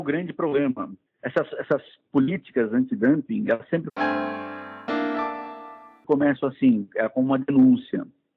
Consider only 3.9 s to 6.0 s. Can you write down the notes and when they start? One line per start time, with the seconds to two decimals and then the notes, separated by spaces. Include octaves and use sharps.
3.97 G2 A3 C4 G#5
4.88 A#3 D4 E4
5.15 E5 A5 D6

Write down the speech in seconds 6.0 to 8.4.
começam assim, é, com uma denúncia.